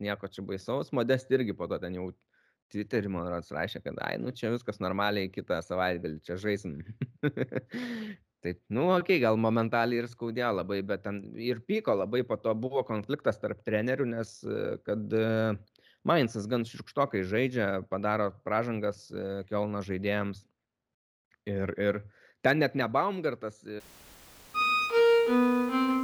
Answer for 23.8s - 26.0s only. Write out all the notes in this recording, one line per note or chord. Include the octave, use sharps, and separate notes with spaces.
D#6
A#4
B3
C4